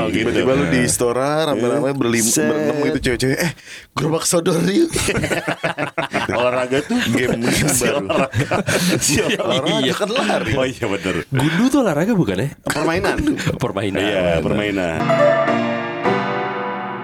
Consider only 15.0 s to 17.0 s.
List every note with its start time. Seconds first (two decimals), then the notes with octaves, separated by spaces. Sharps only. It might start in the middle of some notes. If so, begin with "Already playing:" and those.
Already playing: C#2 C#3 E3 A#3
15.09 E5
15.19 D5
15.47 A#2 A#3 D4
16.04 C#2 B2 G3 B3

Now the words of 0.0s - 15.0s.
Oh, gitu. Tiba-tiba lu di Istora rame-rame berlim Set. berenam gitu cewek-cewek Eh gerobak sodor yuk olahraga tuh Game game baru Olahraga Iya. kan lari Oh iya bener Gundu tuh olahraga bukan ya? Permainan Permainan. Iya, permainan.